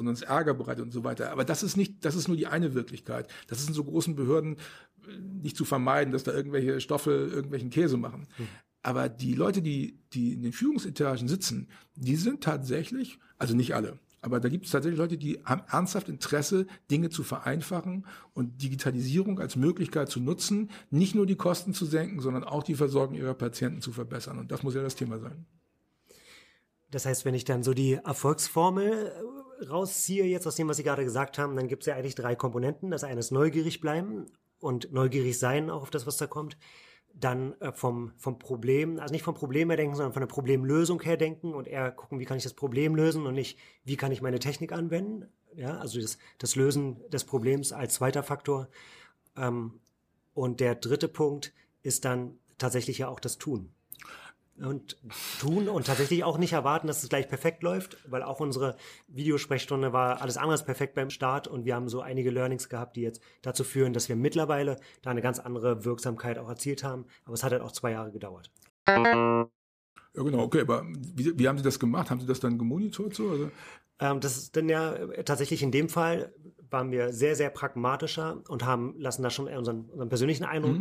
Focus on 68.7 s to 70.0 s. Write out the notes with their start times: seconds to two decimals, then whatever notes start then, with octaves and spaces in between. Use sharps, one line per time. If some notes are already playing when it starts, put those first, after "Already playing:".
68.88 G3
68.96 A#2
69.05 A#3
69.13 A#2